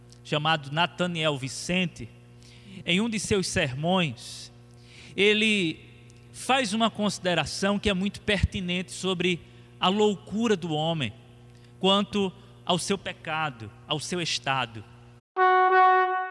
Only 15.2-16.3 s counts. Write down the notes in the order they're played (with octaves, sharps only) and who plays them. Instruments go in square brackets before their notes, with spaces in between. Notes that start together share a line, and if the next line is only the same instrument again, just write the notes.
[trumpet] F#4
F#4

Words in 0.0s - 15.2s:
chamado Nathaniel Vicente, em um de seus sermões, ele faz uma consideração que é muito pertinente sobre a loucura do homem, quanto ao seu pecado, ao seu estado.